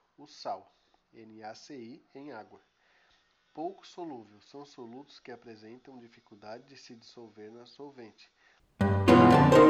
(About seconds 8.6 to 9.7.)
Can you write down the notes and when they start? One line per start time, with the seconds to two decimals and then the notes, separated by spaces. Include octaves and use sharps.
8.81 G2
9.08 B2 E3 G#3 B3 C#4 F4
9.30 F2 D3 A5
9.52 D#4 A#4 C5